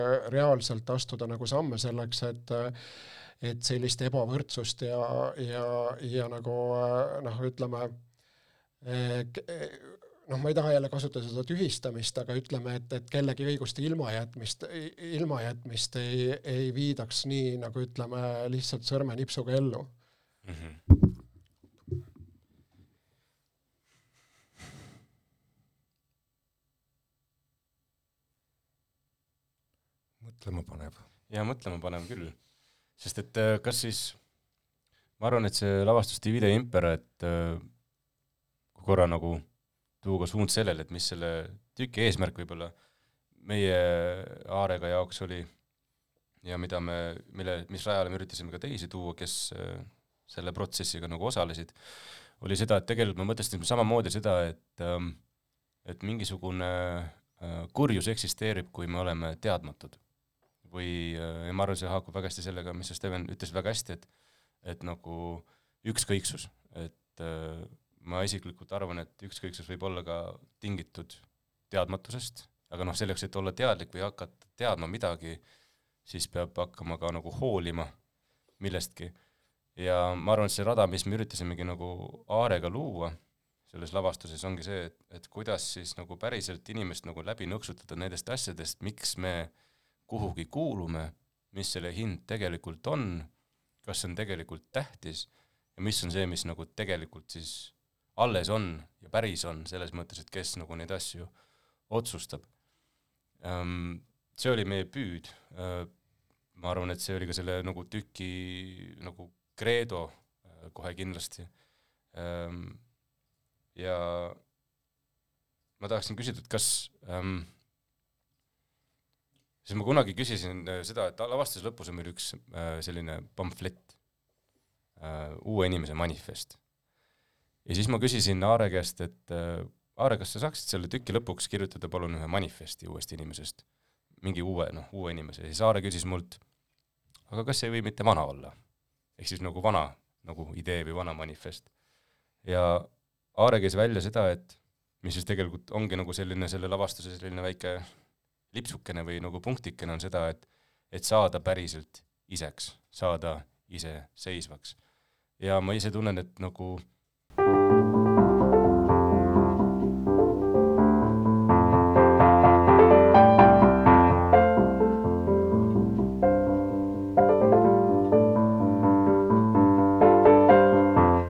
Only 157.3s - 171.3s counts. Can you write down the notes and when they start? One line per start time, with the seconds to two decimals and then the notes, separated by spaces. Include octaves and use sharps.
157.38 G4
157.46 G2
157.53 G4
157.70 A2 G4
157.81 G4
157.93 A2 G4
158.06 G4
158.17 C2 F4
158.29 G4
158.41 C2 G4 C5
158.52 F4 A4
158.64 F2 F4
158.88 F2 G4
159.12 C2 F4
159.36 C2
159.59 C2
159.82 C2
160.06 G2 G4
160.18 F4 A4
160.30 G2
160.42 G4
160.54 D2 G4 C5
160.78 D2
161.01 A2
161.25 A2
161.49 F2
161.72 F2
161.96 F2 G4 C5
162.20 F2 F4
162.43 F2 F4
162.67 F2 G4
162.79 F4 A4
162.91 G3 A4 D5
163.14 A2 D5 G5
163.38 C2 D5 G5
163.62 C2
163.86 F2
164.10 F2
164.33 A3 C5 F5
164.57 C2
164.80 A3
165.04 F2
165.27 G3
165.52 A2
165.75 C2
165.98 C2
166.22 G2 C5 F5
166.46 G2
166.70 G2
166.94 G2
167.17 G3 C5 F5
167.29 A4 D5
167.41 A2 G4 C5
167.52 F4 A4
167.64 G3
167.89 G2
168.12 A2 A4 D5
168.36 A2
168.60 G2
168.83 G2
169.06 G3
169.30 A2
169.55 G2
169.78 G2
170.01 G3 F4 A4
170.25 G2 A4 D5
170.49 G3 C5 F5
170.72 G2
170.96 F2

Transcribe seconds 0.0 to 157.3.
reaalselt astuda nagu samme selleks, et et sellist ebavõrdsust ja, ja, ja nagu noh, ütleme eh, noh, ma ei taha jälle kasutada seda tühistamist, aga ütleme, et, et kellegi õiguste ilmajätmist, ilmajätmist ei, ei viidaks nii, nagu ütleme, lihtsalt sõrmenipsuga ellu mm. -hmm mõtlema panev. jaa, mõtlema panev küll. sest et äh, kas siis, ma arvan, et see lavastus Divide Impera, et äh, kui korra nagu tuua suund sellele, et mis selle tüki eesmärk võib-olla meie Aarega jaoks oli ja mida me, mille, mis rajale me üritasime ka teisi tuua, kes äh, selle protsessiga nagu osalesid, oli seda, et tegelikult me mõtlesime samamoodi seda, et ähm, et mingisugune kurjus eksisteerib, kui me oleme teadmatud või ja ma arvan, see haakub väga hästi sellega, mis Steven, ütlesid väga hästi, et et nagu ükskõiksus, et äh, ma isiklikult arvan, et ükskõiksus võib olla ka tingitud teadmatusest, aga noh, selleks, et olla teadlik või hakata teadma midagi, siis peab hakkama ka nagu hoolima millestki. ja ma arvan, et see rada, mis me üritasimegi nagu Aarega luua, selles lavastuses ongi see, et, et kuidas siis nagu päriselt inimest nagu läbi nõksutada nendest asjadest, miks me äh, kuhugi kuulume, mis selle hind tegelikult on, kas see on tegelikult tähtis ja mis on see, mis nagu tegelikult siis alles on ja päris on, selles mõttes, et kes nagu neid asju otsustab. Ehm, see oli meie püüd, ehm, ma arvan, et see oli ka selle nagu tüki nagu kreedo ehm, kohe kindlasti. ja ma tahaksin küsida, et kas ähm, siis ma kunagi küsisin äh, seda, et lavastuse lõpus on meil üks äh, selline pamflett, äh, uue inimese manifest. ja siis ma küsisin Aare käest, et Aare, kas sa saaksid selle tüki lõpuks kirjutada palun ühe manifesti uuest inimesest, mingi uue, noh, uue inimese, ja siis Aare küsis mult, aga kas ei või mitte vana olla? ehk siis nagu vana nagu idee või vana manifest. ja Aare käis välja seda, et mis siis tegelikult ongi nagu selline selle lavastuse selline väike lipsukene või nagu punktikene on seda, et et saada päriselt iseks, saada iseseisvaks. ja ma ise tunnen, et nagu